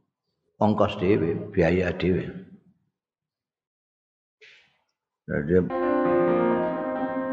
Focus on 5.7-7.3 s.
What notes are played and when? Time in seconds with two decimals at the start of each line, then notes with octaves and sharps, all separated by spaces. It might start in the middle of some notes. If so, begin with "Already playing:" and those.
Already playing: C4 F4
5.83 D4
6.05 F3
6.28 A#3
6.51 D#4
6.73 C4
6.96 C4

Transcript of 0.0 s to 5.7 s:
ongkos dhewe, biaya dhewe. Jadi